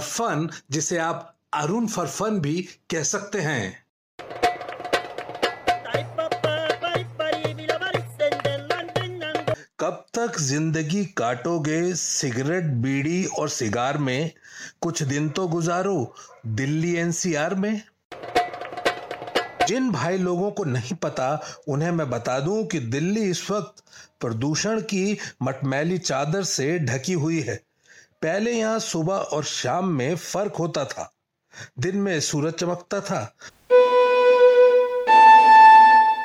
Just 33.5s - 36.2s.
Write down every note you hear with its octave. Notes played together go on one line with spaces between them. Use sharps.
B4
A5